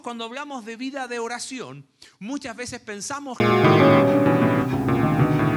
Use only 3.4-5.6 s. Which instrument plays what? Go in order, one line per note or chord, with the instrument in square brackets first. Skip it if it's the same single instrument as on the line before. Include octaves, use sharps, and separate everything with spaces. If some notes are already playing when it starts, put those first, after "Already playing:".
Already playing: [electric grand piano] A#2 [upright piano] G#3
[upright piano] F#4
[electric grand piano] A2 [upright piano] D#3
[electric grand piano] A#2 [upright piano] C#4
[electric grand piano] B2 [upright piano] G3
[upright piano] D4
[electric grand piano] B2 [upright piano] E3
[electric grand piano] A2 [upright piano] B3
[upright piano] C3
C#2
[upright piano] C#2 [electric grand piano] A#2
[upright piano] D#3
[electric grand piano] B2 [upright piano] D3
[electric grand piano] A2